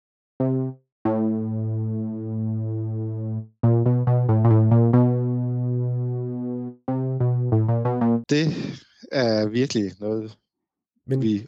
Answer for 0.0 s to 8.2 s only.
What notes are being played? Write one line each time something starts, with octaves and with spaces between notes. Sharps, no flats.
C3
A2
A#2
B2
B2
A2
A#2
A2
A#2
B2
C3
B2
A2
A#2
B2
A#2